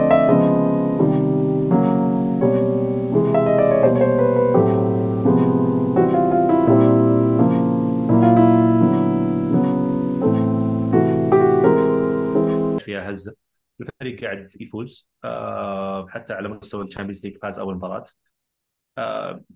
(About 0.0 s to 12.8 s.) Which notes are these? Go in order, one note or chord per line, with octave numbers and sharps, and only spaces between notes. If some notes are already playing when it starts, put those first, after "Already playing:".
Already playing: D3 F3 A3 C4 D5 D#5
E5
C#3 F3 G#3 B3 D#5
C3 D#3 G3
C#3 F#3 A#3
B2 G3 C4 C#5
C3 E3 G#3
E5
D#5
D5
C#5
B2 G3 A#3 C5
C#5
C5
B4
B4
A2 F#3 A3 C4 G4
C3 F3 G#3 B3
E3 G3 C4 F#4
F4
F4
E4
A#2 G3 C4 E4
C#3 F3 A#3
A#2 F#3 A#3 E4
F4
E4
D3 F#3 B3
C#3 F#3 B3
A2 E3 A3 C4
C3 E3 A3 F#4
G4
F#4
E3 G#3 C4 A#4
E3 G#3 C4